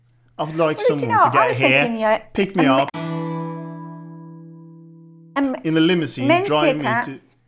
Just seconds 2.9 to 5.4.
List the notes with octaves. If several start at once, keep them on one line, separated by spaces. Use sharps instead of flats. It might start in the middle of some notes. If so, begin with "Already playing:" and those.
E3 D4 E4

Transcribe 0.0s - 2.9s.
I would like Well, you someone know, to I get here, pick me um, up